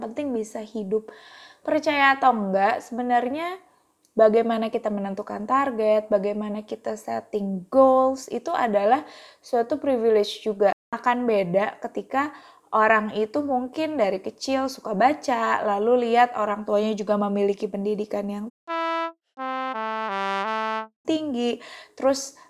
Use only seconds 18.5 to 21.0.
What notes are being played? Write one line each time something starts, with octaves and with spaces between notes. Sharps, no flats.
E4
C4
A3
G3
A3